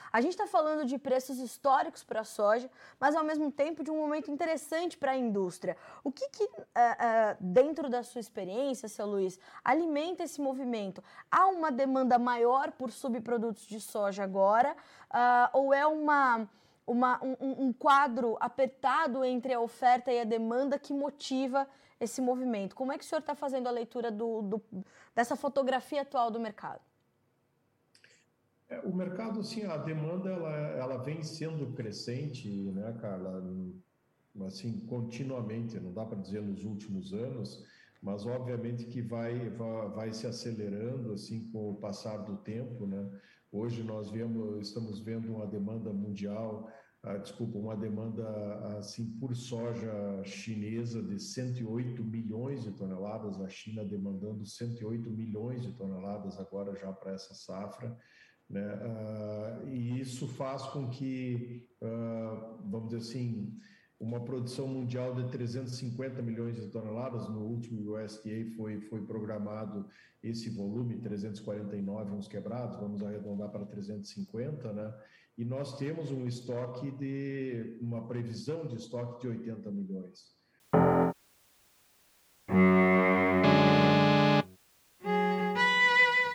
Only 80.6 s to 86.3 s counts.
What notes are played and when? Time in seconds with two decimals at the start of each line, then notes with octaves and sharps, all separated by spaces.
80.73 F1
82.50 F#2
83.44 D3 G#3
85.03 F#3 G#4
85.57 B4